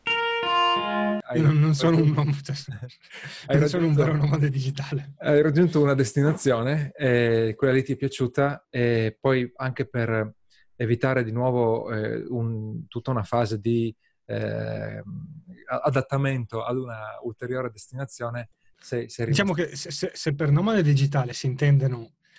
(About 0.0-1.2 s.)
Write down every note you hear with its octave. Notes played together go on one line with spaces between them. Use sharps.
A#4
F4
G#3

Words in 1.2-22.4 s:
Hai, non, non sono un nomade, non sono un vero nomade digitale. Hai raggiunto una destinazione, eh, quella lì ti è piaciuta, e poi anche per evitare di nuovo eh, un, tutta una fase di eh, adattamento ad una ulteriore destinazione. Se, se diciamo che se, se, per nomade digitale si intendono